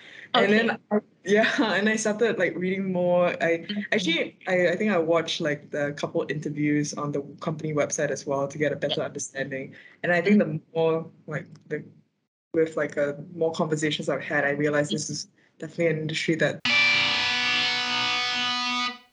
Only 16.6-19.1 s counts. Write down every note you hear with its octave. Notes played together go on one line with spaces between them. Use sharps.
B3 D5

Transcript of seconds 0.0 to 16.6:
Okay. And then yeah, and I started like reading more. I mm-hmm. actually I, I think I watched like the couple interviews on the company website as well to get a better understanding. And I think the more like the with like a more conversations I've had, I realized this is definitely an industry that,